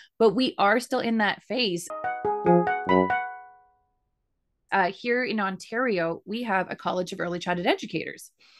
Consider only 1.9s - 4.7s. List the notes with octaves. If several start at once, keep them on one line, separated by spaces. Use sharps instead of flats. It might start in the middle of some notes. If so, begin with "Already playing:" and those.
Already playing: D#5
F#5
G#4
F3 G#4
F#5
F#2 B5
F#5